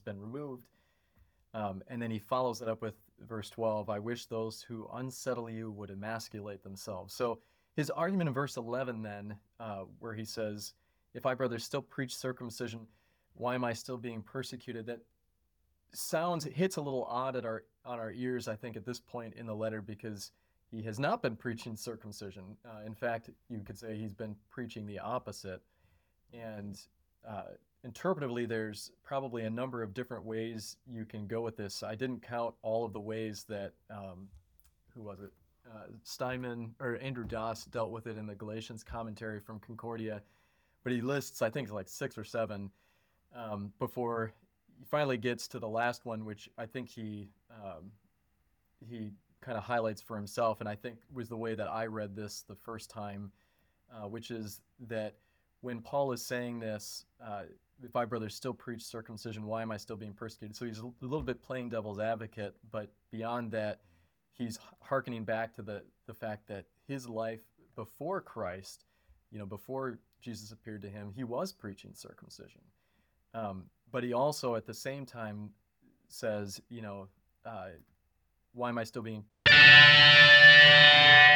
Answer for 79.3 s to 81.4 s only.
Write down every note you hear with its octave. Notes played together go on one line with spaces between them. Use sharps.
D5 F#5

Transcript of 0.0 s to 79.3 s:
been removed. Um, and then he follows it up with verse 12 I wish those who unsettle you would emasculate themselves. So his argument in verse 11, then, uh, where he says, If I, brothers, still preach circumcision, why am I still being persecuted? That sounds, it hits a little odd at our, on our ears, I think, at this point in the letter because he has not been preaching circumcision. Uh, in fact, you could say he's been preaching the opposite. And uh, interpretively, there's probably a number of different ways you can go with this. I didn't count all of the ways that, um, who was it? Uh, Steinmann or Andrew Das dealt with it in the Galatians commentary from Concordia, but he lists, I think, like six or seven um, before he finally gets to the last one, which I think he um, he kind of highlights for himself, and I think was the way that I read this the first time, uh, which is that when Paul is saying this, uh, if I brothers still preach circumcision, why am I still being persecuted? So he's a little bit playing devil's advocate, but beyond that, he's hearkening back to the the fact that his life before Christ, you know, before Jesus appeared to him, he was preaching circumcision. Um, but he also, at the same time, says, you know, uh, why am I still being